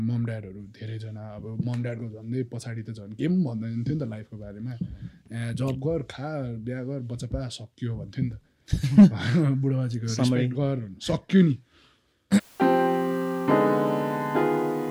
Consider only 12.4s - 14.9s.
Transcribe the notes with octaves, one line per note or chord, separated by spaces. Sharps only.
F3 C4 G4
D3 G#3 B3 D#4 G#4
D#3 B3 F4 G#4